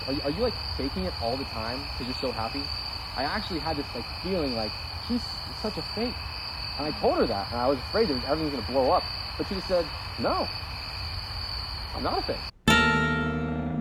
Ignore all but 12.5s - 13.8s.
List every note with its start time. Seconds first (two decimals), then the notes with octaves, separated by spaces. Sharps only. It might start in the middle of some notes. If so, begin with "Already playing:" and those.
12.68 D#2 A3 B3 A4 A#4